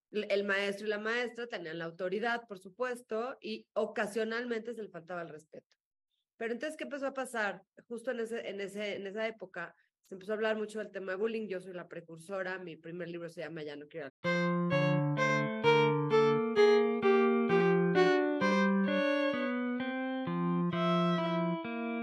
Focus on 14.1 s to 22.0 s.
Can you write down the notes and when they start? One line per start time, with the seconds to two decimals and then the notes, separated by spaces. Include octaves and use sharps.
14.25 F3 C5
14.71 D3 C#5
15.17 A3 C5
15.64 D3 A#4
16.11 A#3 A4
16.56 A#3 G#4
17.03 A#3 G4
17.49 F3 G4
17.95 D4 F#4
18.41 G3 C5
18.87 D4 C#5
19.33 B3
19.80 C4
20.27 F3
20.73 F3 E5
21.18 E4
21.65 A#3